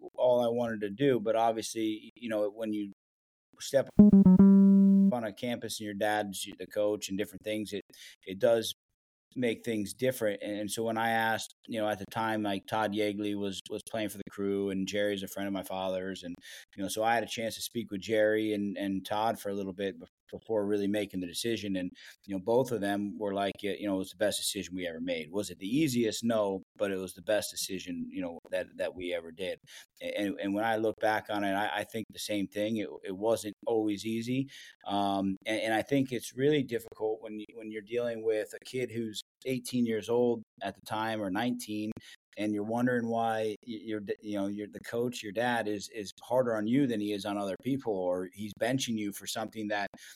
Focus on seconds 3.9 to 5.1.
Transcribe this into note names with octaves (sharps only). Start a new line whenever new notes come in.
G#3
G3
F#3
G3